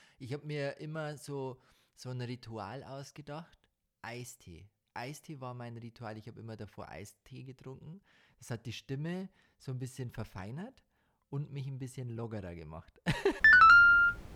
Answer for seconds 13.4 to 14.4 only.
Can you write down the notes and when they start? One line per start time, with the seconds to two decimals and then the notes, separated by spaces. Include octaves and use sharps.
13.44 A6
13.53 F#6
13.61 E6
13.70 F6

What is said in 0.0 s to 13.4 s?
ich hab mir immer so, so ein Ritual ausgedacht. Eistee. Eistee war mein Ritual. Ich habe immer davor Eistee getrunken. Das hat die Stimme so ein bisschen verfeinert und mich ein bisschen lockerer gemacht.